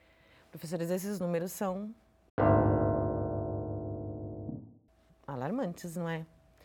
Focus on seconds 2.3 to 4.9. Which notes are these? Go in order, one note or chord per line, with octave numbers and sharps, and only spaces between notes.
G#1 D2 G2 A#2